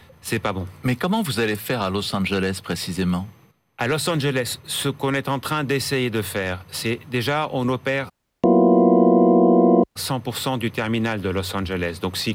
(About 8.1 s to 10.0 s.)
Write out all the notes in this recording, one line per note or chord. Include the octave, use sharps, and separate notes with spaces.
F#3 A#3 B3 E4 F4